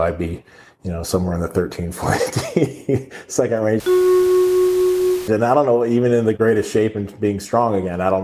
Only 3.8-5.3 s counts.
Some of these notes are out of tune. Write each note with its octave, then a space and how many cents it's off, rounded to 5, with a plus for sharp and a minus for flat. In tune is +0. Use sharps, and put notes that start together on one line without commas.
F#4 -20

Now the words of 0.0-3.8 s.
I'd be you know, somewhere in the 13, 14 second range.